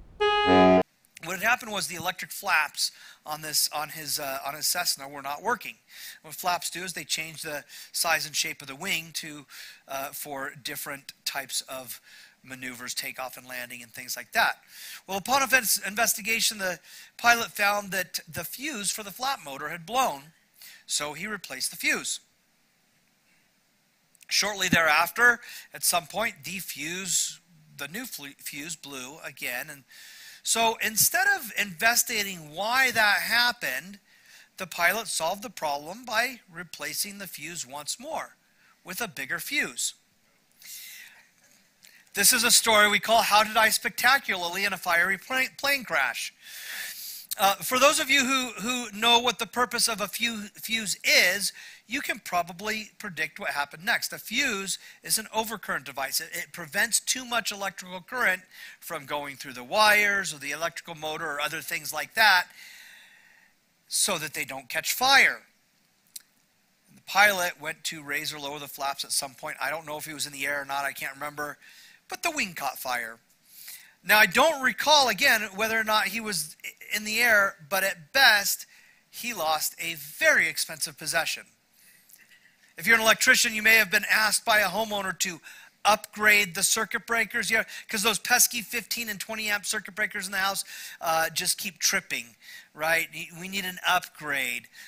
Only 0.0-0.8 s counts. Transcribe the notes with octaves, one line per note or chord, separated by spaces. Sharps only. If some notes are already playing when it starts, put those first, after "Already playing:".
G#4
F#2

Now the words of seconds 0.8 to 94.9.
what had happened was the electric flaps on this on his uh, on his Cessna were not working. What flaps do is they change the size and shape of the wing to uh, for different types of maneuvers, takeoff and landing, and things like that. Well, upon investigation, the pilot found that the fuse for the flap motor had blown, so he replaced the fuse. Shortly thereafter, at some point, the fuse, the new fuse blew again, and so instead of investigating why that happened, the pilot solved the problem by replacing the fuse once more with a bigger fuse. This is a story we call How Did I Spectacularly in a Fiery Plane Crash. Uh, for those of you who, who know what the purpose of a fuse is, you can probably predict what happened next. A fuse is an overcurrent device. It, it, prevents too much electrical current from going through the wires or the electrical motor or other things like that so that they don't catch fire. The pilot went to raise or lower the flaps at some point. I don't know if he was in the air or not, I can't remember, but the wing caught fire. Now, I don't recall again whether or not he was in the air, but at best, he lost a very expensive possession. If you're an electrician, you may have been asked by a homeowner to upgrade the circuit breakers. Yeah, because those pesky 15 and 20 amp circuit breakers in the house uh, just keep tripping, right? We need an upgrade.